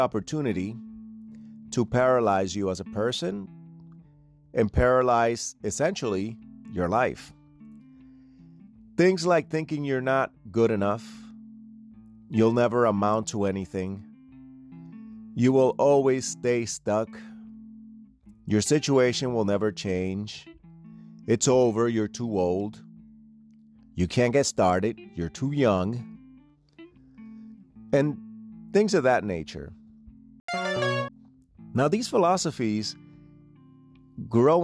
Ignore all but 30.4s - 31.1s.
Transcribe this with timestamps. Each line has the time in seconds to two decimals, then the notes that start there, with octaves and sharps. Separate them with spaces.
30.48 F5
30.54 F#3
30.65 D5
30.76 B2
30.82 C#5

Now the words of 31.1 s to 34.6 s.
Now, these philosophies grow